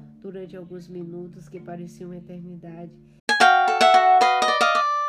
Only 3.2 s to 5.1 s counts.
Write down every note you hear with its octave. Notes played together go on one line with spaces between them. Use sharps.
G#5
F#4 F5 G5
A4
E5 F#5
F#4
B4 D#5 F5
D#5
D5
D#5 F5
D5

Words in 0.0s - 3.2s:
Durante alguns minutos, que pareciam uma eternidade,